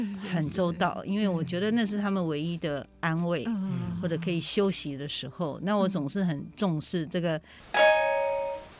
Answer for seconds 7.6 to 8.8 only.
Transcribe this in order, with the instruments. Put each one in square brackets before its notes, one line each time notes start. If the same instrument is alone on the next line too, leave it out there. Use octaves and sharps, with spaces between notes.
[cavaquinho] D#4 C#5 G#5